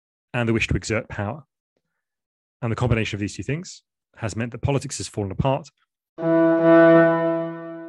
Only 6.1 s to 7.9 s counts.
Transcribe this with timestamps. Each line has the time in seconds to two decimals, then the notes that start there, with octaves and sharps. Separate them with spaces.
6.20 E3
6.62 E3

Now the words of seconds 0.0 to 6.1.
and the wish to exert power. And the combination of these two things has meant that politics has fallen apart